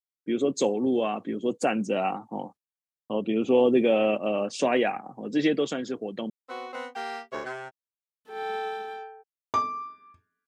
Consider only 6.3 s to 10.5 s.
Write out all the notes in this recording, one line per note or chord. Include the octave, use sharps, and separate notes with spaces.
B3 C4 F#4
B3 C4
A#3 G4
D2 C3 C#5
C3
A4 G5
D6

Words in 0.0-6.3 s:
比如说走路啊，比如说站着啊，哦哦，比如说这个呃刷牙哦，这些都算是活动。